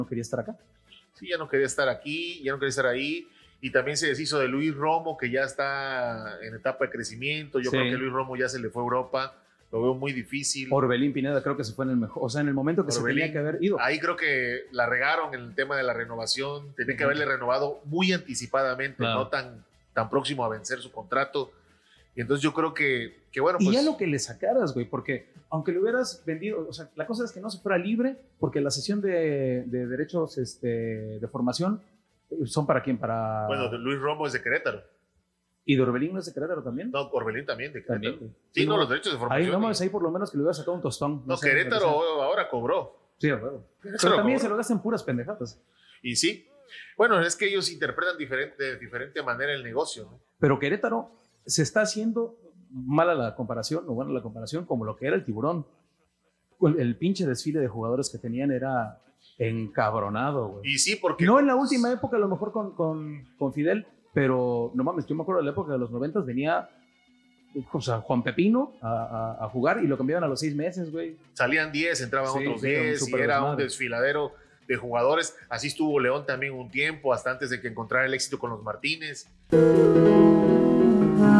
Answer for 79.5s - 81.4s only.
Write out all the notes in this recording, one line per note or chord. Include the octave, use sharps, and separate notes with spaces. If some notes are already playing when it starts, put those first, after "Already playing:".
E3 A#4
F#3 A#4
G#4
E3
G#3
F#3 E4
E3 D#4
F#3 A#3
B3
F#3 A#3
G#3
D#3
G#3
C#3